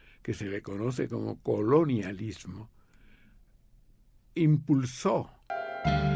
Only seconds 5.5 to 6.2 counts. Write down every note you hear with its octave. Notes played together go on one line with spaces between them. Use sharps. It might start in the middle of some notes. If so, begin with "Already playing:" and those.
Already playing: E5 F5 G5
D2 D3 G3 F5